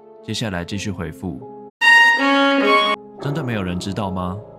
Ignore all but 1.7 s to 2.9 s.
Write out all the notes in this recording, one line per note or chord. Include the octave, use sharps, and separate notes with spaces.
A#5
C#4
G#3 C#6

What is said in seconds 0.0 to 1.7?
接下来继续回复